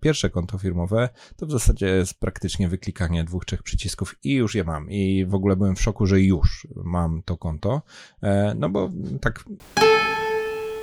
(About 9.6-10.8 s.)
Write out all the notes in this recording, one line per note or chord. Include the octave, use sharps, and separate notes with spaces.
A4 G#5